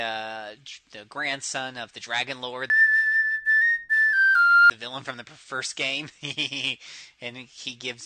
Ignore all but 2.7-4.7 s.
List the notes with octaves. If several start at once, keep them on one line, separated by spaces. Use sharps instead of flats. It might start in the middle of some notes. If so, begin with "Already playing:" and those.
Already playing: A6
A6
A#6
A6
G6
F6